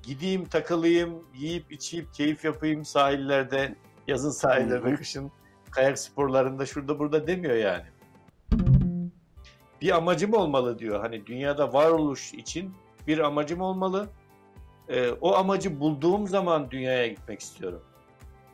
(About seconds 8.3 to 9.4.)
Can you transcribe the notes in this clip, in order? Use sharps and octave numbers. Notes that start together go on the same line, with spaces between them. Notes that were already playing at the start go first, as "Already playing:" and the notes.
A3
F3
C3
G3
F3